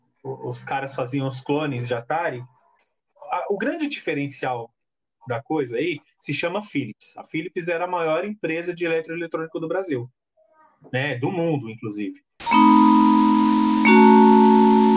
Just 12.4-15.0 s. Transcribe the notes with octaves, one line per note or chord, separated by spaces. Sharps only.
A#5
A3 C4 D#4 B5
A3 C#4 F#4 A#5
A5
A#5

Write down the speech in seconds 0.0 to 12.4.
os caras faziam os clones de Atari, a, o grande diferencial da coisa aí se chama Philips. A Philips era a maior empresa de eletroeletrônico do Brasil, né, do mundo, inclusive,